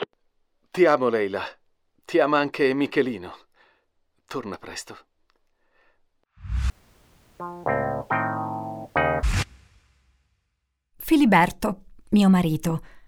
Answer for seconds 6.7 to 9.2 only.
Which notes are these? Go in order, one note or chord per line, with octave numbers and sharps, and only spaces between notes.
F3
C#2 A2 C4
A2 D#3 C4 D#4 G5
D#2 C#3 D#4 F#5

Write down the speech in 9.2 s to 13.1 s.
Filiberto, mio marito,